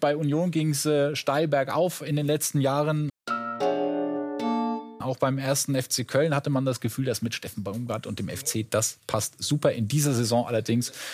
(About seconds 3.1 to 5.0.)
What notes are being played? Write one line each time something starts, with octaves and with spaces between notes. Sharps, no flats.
A#2 E6 F6
C3 F3 D4 G#4 C#5 F#5
A#3 A4